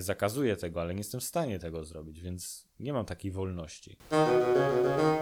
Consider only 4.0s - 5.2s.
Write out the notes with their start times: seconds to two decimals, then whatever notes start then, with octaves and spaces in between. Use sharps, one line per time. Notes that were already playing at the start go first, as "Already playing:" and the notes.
4.12 D#3
4.26 B2
4.41 B2
4.55 C#3
4.69 B2
4.84 C#3
4.97 D#3